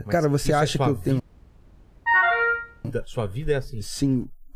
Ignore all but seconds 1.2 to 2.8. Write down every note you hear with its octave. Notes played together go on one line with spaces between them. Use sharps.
A#5
F#4
F5
A#4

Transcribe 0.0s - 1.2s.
Mas Cara, você é acha que sua eu tenho.